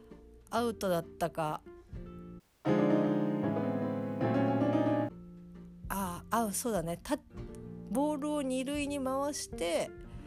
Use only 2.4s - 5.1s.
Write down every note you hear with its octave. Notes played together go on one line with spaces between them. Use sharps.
D3 F3 G#3 D#4
D4
D#4
D#4
A2 E3 G#3 C#4
B3
C4
C4
A#2 F#3 A3 C4
C#4
C#4
D4
D#4
D4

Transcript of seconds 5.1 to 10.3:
ああそうだねボールを二塁に回して